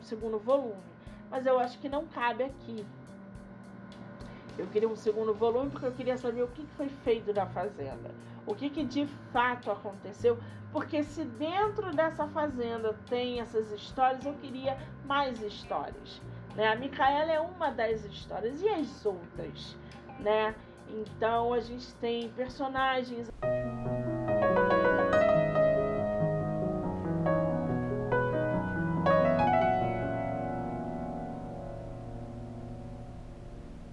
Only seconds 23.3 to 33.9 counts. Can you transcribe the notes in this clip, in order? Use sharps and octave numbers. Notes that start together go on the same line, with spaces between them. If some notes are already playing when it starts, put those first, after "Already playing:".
B2 D#5
A#3
B2
E4
G#2 D#5
C#5
F#3
B4
E4 C#5
B4
C#4
C#5
G#2 D#5
E5
D#5
D#3
C#4 D#5
G#3
G#2
D#3
G#2
F#3
F#2
E3
D#4 C#5
B3
B2
G#3
B2 B4
D#4
F#2
E3
F#2
C#5
D#5
B3
E5
A#2 G#5
F#5
E5
F#3 F#5
A#2
C#4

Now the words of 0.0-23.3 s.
segundo volume, mas eu acho que não cabe aqui. Eu queria um segundo volume porque eu queria saber o que foi feito da fazenda, o que, que de fato aconteceu, porque se dentro dessa fazenda tem essas histórias, eu queria mais histórias. Né? A Micaela é uma das histórias e as outras, né? Então a gente tem personagens